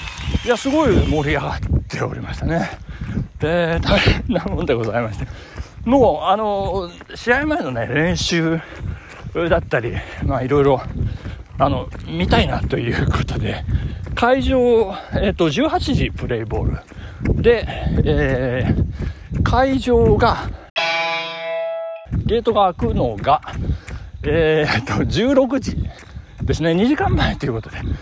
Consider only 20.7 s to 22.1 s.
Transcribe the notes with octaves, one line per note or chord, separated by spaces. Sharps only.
E5 G#5